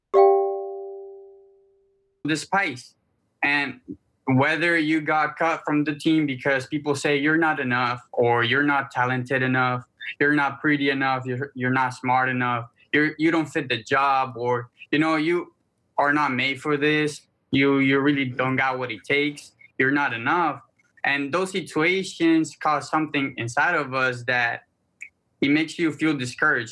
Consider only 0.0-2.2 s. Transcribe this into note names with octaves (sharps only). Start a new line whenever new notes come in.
G4 D5 F5 G5